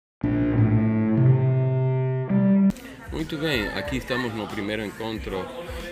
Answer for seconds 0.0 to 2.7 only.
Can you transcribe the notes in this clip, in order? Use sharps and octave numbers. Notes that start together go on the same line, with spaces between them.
A#1 D4
A2 A3
C3
G3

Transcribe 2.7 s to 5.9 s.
Muito bem, aqui estamos no primeiro encontro